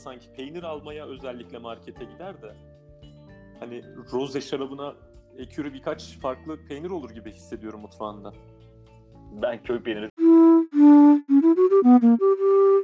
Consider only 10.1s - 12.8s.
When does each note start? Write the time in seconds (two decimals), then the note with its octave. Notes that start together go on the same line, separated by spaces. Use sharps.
10.19 E4
10.74 D4
11.29 C#4
11.42 E4
11.56 F#4
11.70 G4
11.84 B3
12.02 A#3
12.20 G4
12.38 G4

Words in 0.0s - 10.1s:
sanki peynir almaya özellikle markete gider de hani roze şarabına ekürü birkaç farklı peynir olur gibi hissediyorum mutfağında. Ben köy peyniri